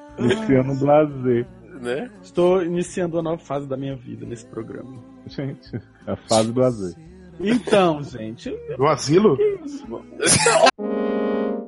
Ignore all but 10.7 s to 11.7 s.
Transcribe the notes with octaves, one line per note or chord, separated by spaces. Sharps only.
G3 G#3 A#3 C4 C#4